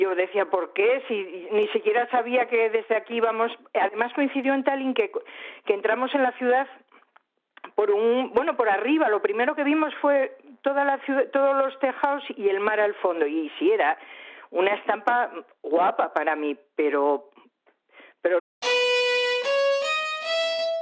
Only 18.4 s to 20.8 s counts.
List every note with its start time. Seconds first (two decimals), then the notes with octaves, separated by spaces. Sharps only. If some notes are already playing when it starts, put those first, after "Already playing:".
18.62 B4
19.43 C#5
19.84 D#5
20.24 E5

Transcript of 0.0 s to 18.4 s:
yo decía, ¿por qué? Si ni siquiera sabía que desde aquí íbamos. Además coincidió en Tallinn que, que entramos en la ciudad por un, bueno, por arriba. Lo primero que vimos fue toda la ciudad, todos los tejados y el mar al fondo. Y sí, era una estampa guapa para mí, pero pero